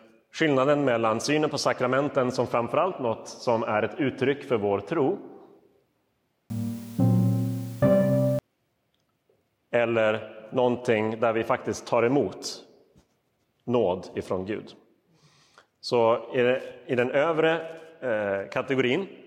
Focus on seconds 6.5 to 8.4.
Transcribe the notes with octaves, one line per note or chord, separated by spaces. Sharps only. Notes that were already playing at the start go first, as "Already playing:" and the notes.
Already playing: A2 G3 A#3
A#2 F#3 C4
C3 G3 C4 D5